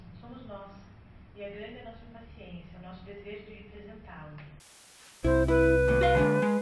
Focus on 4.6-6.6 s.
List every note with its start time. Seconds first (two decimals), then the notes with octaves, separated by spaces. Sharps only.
5.24 C2 C3 E4 C5
5.48 E4 B4
5.88 D#2 A2
6.01 F#4 F5
6.15 D3 G#3 D4
6.42 G#3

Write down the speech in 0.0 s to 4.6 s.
Somos nós. E a grande é a nossa impaciência, o nosso desejo de representá-lo.